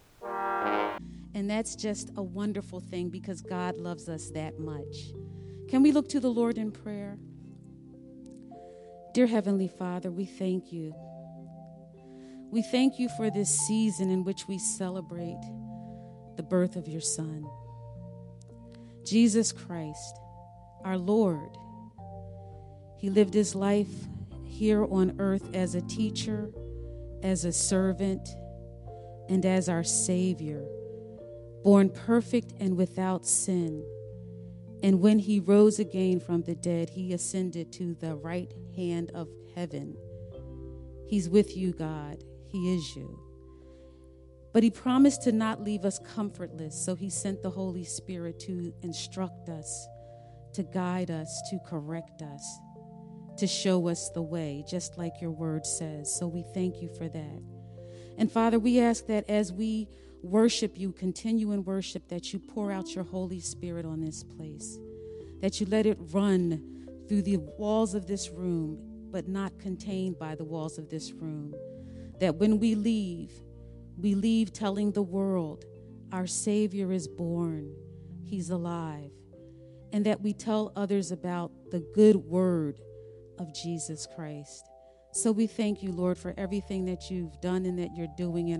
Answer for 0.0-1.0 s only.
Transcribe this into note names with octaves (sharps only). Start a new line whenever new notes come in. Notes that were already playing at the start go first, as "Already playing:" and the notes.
A#2 G3 A#3
G#2